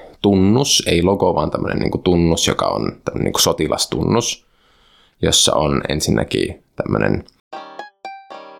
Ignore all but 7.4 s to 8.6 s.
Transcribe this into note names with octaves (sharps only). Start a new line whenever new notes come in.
D#3 G3 C#4 G5
G#5
G5
D#3 G3 C#4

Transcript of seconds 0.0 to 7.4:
tunnus, ei logo, vaan tämmöinen niin kuin, tunnus, joka on tämmöinen niin kuin, sotilastunnus, jossa on ensinnäkin tämmöinen